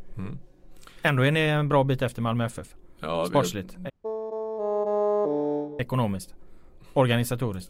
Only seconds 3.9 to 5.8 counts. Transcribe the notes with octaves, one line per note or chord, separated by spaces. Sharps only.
A3
A3
G#3
G#3
D3